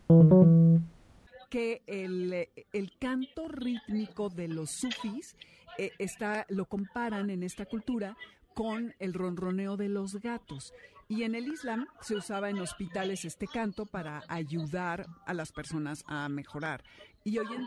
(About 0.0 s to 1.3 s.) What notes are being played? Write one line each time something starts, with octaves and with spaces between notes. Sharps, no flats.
E3
D#3
F#3
E3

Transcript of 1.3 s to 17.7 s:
que el, el canto rítmico de los sufis eh, está, lo comparan en esta cultura con el ronroneo de los gatos. Y en el Islam se usaba en hospitales este canto para ayudar a las personas a mejorar. Y hoy en